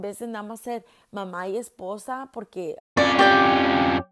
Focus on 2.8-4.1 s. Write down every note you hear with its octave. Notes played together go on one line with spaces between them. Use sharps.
F2 C#4 D5
G4 D5 G5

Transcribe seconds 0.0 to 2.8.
vez de nada más ser mamá y esposa, porque,